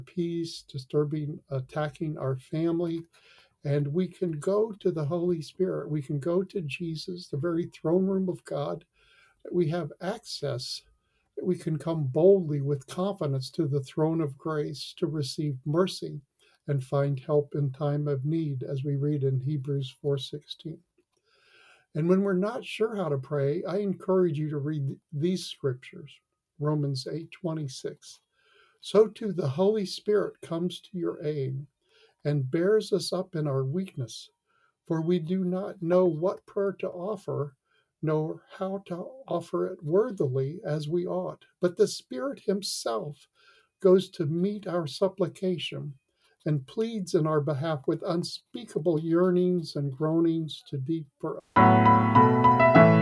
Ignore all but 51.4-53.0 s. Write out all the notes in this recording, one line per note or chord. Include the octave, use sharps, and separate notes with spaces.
A2 F#3 B3 B5
B5
B2 A3 B5
B5
E5
A2 E3 A3 E5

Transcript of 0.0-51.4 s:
peace, disturbing, attacking our family. And we can go to the Holy Spirit. We can go to Jesus, the very throne room of God. We have access. We can come boldly with confidence to the throne of grace to receive mercy and find help in time of need, as we read in Hebrews 4:16. And when we're not sure how to pray, I encourage you to read these scriptures. Romans 8:26. So too the Holy Spirit comes to your aid and bears us up in our weakness, for we do not know what prayer to offer, nor how to offer it worthily as we ought. But the Spirit himself goes to meet our supplication and pleads in our behalf with unspeakable yearnings and groanings too deep for